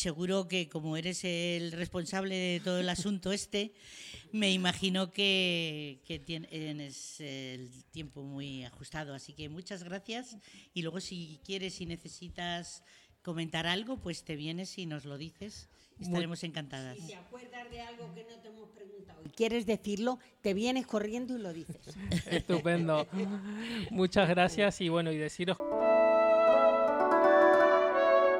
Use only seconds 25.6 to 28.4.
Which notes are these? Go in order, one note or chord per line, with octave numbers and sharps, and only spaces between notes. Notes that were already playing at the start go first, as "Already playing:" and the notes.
Already playing: D4 E4
A3
B3 E5
B3
C#4
D4
F#4
E4
F#4 D5
E4
E4
F#4
C#5